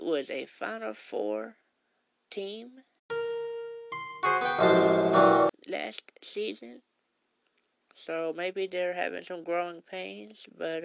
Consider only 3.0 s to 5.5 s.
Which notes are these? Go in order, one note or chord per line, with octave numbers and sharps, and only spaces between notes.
A#4
C6
F#4 G#4 C5
B3 G5
A1 F#2 F3 G#3 C5 A5
G2 A#2 E3 F#3 G3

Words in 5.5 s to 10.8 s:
last season, so maybe they're having some growing pains, but